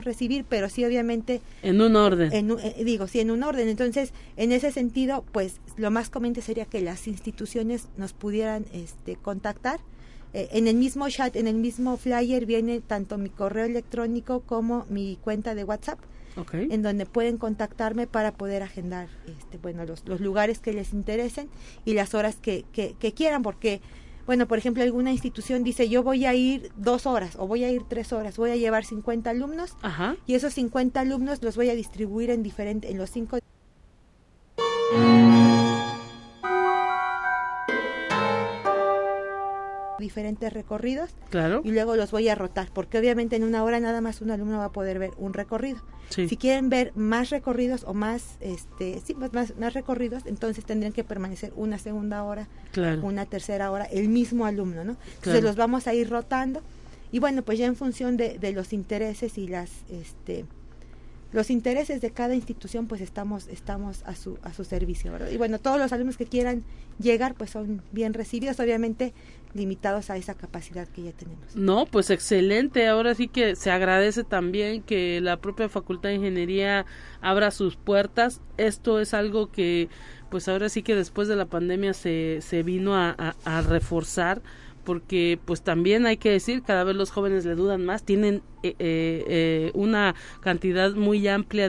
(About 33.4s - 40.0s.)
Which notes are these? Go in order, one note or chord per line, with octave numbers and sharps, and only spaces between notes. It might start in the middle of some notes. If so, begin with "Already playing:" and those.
A#4 D5 C#6
A#2 C#3 A#3 C#4 F#4
G#5 D6
F#4 F#5 G5 B5 D#6
C#6 D#6
F6
F#5 B5 G6
E4 C5
A2 G#3 A4 A#4
G4 D5